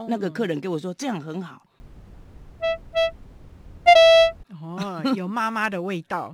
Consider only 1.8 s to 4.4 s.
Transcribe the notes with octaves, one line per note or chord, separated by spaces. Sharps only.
E5
E5
F5
E5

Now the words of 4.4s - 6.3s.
哦，有妈妈的味道。